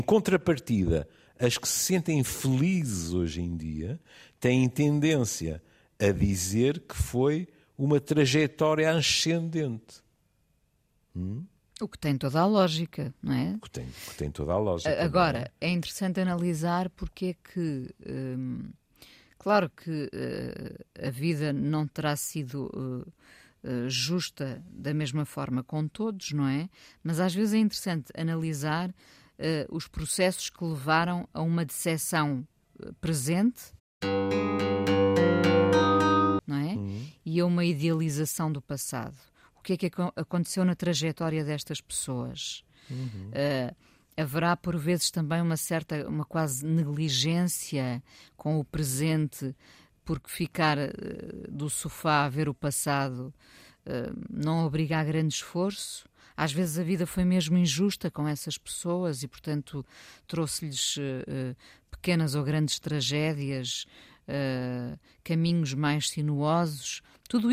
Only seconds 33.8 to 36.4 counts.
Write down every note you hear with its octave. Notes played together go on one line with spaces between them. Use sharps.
G2
G#3
G2
G2
F3
G2
D#4
D#4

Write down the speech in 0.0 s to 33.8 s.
contrapartida, as que se sentem felizes hoje em dia têm tendência a dizer que foi uma trajetória ascendente. O que tem toda a lógica, não é? Que tem, que tem toda a lógica. é? Agora, é interessante analisar porque é que. hum, claro que eh, a vida não terá sido eh, justa da mesma forma com todos, não é? Mas às vezes é interessante analisar eh, os processos que levaram a uma decepção presente,